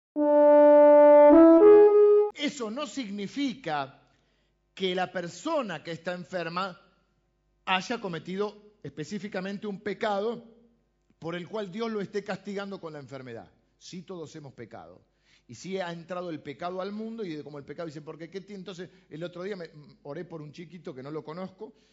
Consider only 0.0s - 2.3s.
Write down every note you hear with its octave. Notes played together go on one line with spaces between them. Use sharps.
D4
E4
G#4
G#4